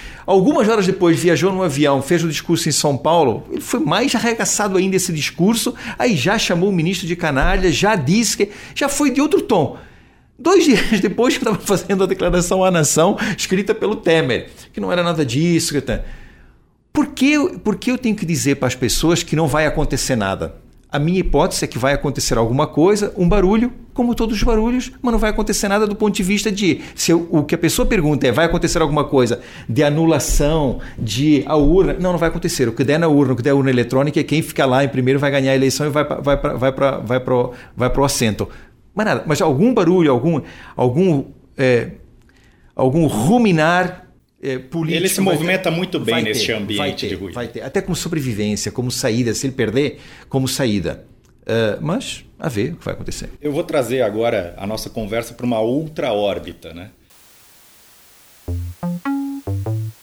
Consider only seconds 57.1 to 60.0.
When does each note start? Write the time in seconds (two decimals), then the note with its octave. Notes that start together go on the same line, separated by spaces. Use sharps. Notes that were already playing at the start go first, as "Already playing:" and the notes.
58.48 F2
58.83 F3
59.05 C#4
59.47 G2
59.66 A2